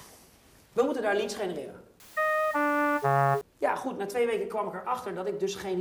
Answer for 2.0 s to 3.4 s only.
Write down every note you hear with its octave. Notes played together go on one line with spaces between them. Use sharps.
D#5
D4
C#3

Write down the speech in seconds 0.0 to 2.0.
we moeten daar leads genereren.